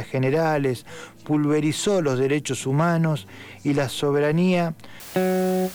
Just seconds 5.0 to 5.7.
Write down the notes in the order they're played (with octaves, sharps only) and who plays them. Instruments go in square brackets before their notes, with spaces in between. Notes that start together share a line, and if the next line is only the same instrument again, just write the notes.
[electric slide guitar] F#3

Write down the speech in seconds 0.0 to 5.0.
generales, pulverizó los derechos humanos y la soberanía